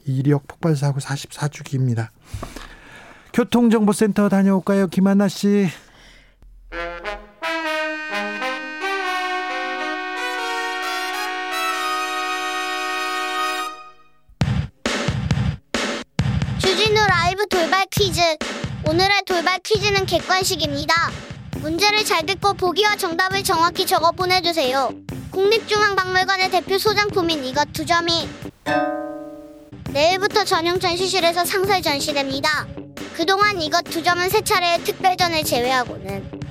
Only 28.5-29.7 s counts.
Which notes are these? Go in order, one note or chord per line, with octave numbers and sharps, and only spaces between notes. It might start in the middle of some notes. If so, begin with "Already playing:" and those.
D3 D#4 A5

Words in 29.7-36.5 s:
내일부터 전용 전시실에서 상설 전시됩니다. 그동안 이것 두 점은 세 차례의 특별전을 제외하고는